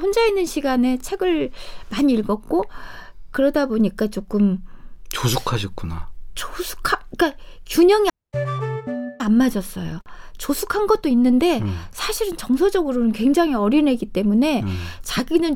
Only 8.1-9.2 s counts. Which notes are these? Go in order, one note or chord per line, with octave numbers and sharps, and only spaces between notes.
C3 D5
D6
A4
B3 D5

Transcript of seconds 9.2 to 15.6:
안 맞았어요. 조숙한 것도 있는데 음, 사실은 정서적으로는 굉장히 어린애기 때문에 음. 자기는